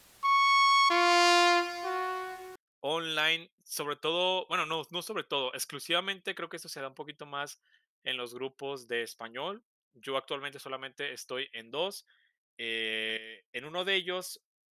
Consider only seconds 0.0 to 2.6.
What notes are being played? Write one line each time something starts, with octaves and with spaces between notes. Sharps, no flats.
C#6
F4
F#4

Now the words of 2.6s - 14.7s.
online, sobre todo, bueno, no, no sobre todo, exclusivamente creo que esto se da un poquito más en los grupos de español. Yo actualmente solamente estoy en dos. Eh, en uno de ellos